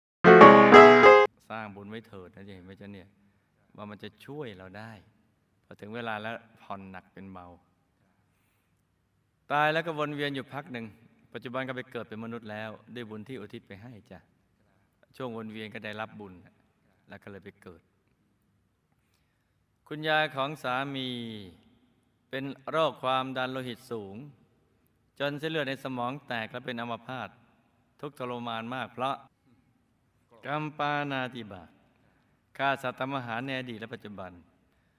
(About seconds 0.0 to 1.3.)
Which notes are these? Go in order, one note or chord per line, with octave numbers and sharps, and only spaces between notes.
F3 A3 F#4
C2 G#3 C#5
B1 G#4 E5
G#4 C5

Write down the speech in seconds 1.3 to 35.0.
สร้างบุญไว้เถิดนะจ๊ะไหม่ใช่เนี่ยว่ามันจะช่วยเราได้พอถึงเวลาแล้วผ่อนหนักเป็นเบาตายแล้วก็วนเวียนอยู่พักหนึ่งปัจจุบันก็ไปเกิดเป็นมนุษย์แล้ว ด้วยบุญที่อุทิศไปให้จ้ะช่วงวนเวียนก็ได้รับบุญแล้วก็เลยไปเกิดคุณยายของสามีเป็นโรคความดันโลหิตสูงจนเส้นเลือดในสมองแตกและเป็นอัมพาตทุกข์ทรมานมาก เพราะกรรมปานาติบาตฆ่าสัตว์ทำอาหารในอดีตและปัจจุบัน